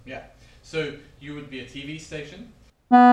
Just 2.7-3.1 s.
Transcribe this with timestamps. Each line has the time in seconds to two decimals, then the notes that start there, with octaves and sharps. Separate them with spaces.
2.92 B3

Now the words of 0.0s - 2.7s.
Yeah. So you would be a TV station